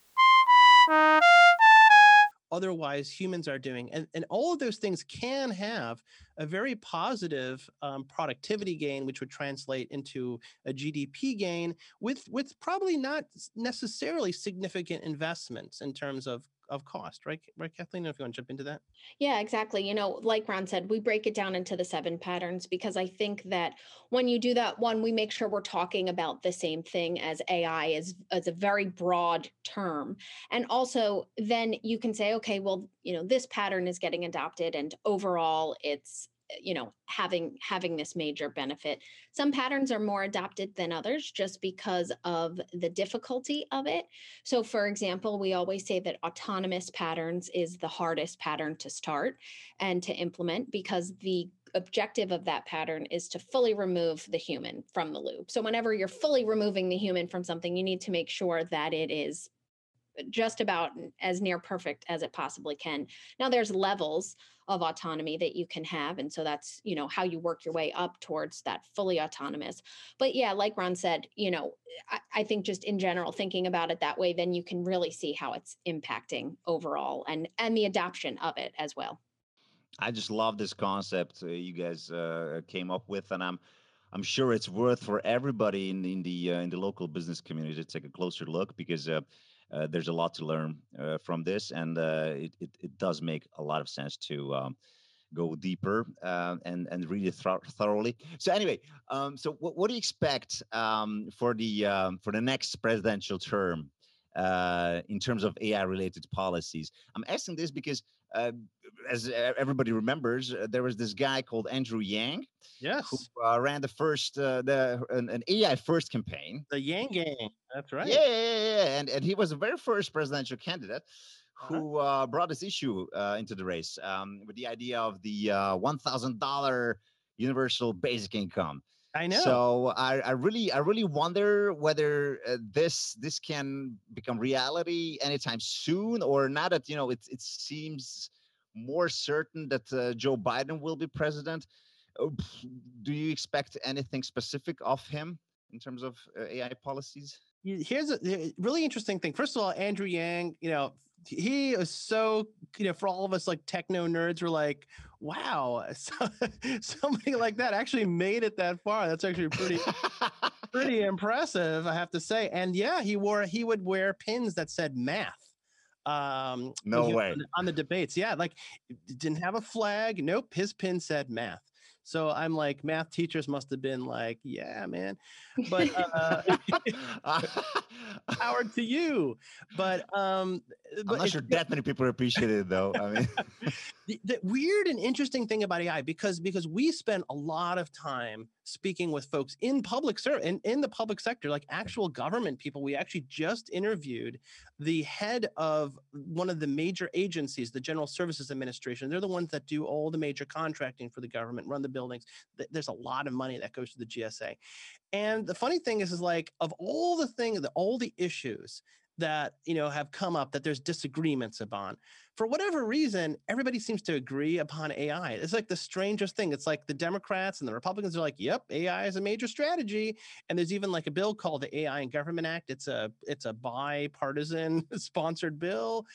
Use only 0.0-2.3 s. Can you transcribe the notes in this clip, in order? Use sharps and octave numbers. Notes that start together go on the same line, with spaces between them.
C6
B5
D#4
F5
A5
G#5